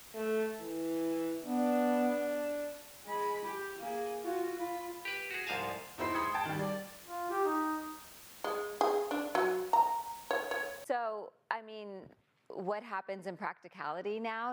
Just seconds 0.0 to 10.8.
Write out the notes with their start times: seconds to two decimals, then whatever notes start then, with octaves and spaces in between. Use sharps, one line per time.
0.14 A3
0.60 E3
1.44 B3 D4
3.06 G#3 B5
3.44 G4
3.78 A#3 G#4
4.22 F4 F#4
4.56 F4 B5
5.05 G4 B4
5.31 F#4 G#4
5.47 C2 G#2 F3 F5 G#5 A5
5.98 E2 D#4 E4 C5 B5 C7
6.14 B5 C6 D#6 G#6 C#7
6.34 G5 A5
6.45 D#3 G3
6.59 D5
7.04 F4
7.31 G4
7.45 D#4
8.44 G#3
8.81 G#4
9.11 D4
9.35 F#3
9.73 A#5
10.31 C#5
10.51 C#5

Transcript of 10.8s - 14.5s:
So, I mean, what happens in practicality now?